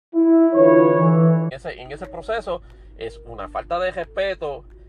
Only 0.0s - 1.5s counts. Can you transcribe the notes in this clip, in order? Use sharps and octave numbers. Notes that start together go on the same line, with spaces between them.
E4
D3 E3 D#4 F4 B4 C#5
E3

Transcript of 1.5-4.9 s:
ese, en ese proceso es una falta de respeto,